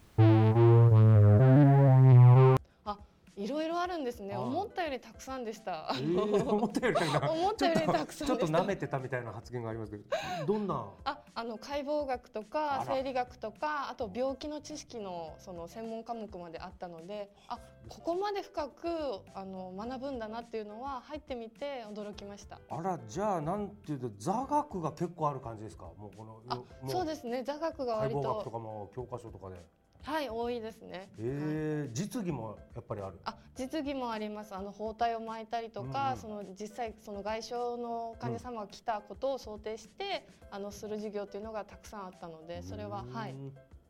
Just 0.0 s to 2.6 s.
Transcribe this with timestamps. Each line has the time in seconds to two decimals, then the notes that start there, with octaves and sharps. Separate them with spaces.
0.18 A2
0.55 A#2
0.91 A2
1.15 G#2
1.39 C3
1.56 D3
1.63 C#3
1.88 C3
2.12 B2
2.35 C3